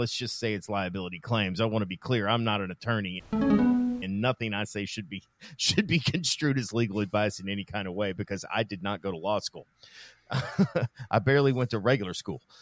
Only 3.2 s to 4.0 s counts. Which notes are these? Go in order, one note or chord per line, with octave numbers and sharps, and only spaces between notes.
A3
C#4
G#3
B3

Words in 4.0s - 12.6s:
and nothing I say should be should be construed as legal advice in any kind of way because I did not go to law school. I barely went to regular school.